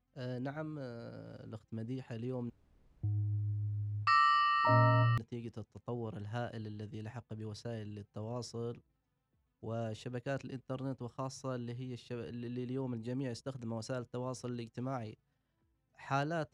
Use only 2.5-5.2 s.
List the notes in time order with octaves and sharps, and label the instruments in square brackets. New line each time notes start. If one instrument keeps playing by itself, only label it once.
[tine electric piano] G#2
[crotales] D6 E6 A#6
[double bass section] A#2 [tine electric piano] C#4 D#5 A#5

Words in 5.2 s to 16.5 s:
نتيجة التطور الهائل الذي لحق بوسائل التواصل وشبكات الإنترنت وخاصة اللي هي الشب... اللي اليوم الجميع يستخدم وسائل التواصل الاجتماعي حالات